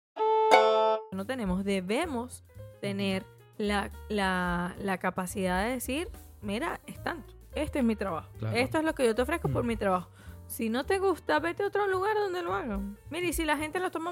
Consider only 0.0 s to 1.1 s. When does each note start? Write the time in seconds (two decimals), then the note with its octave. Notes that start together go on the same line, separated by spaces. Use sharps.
0.17 A4
0.51 A3 C5 F#5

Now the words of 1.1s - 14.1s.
no tenemos, debemos tener la, la, la capacidad de decir, mira, es tanto, este es mi trabajo, Claro. esto es lo que yo te ofrezco por Mm. mi trabajo. Si no te gusta, vete a otro lugar donde lo hagan. Mira, y si la gente lo toma